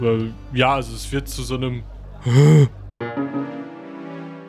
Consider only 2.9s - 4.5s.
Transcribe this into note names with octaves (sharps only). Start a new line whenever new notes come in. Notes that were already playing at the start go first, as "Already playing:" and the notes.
A#2 E3 A#3 D4
C#3
C#3
E3 G3 C#4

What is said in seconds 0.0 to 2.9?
Ja, also es wird zu so einem.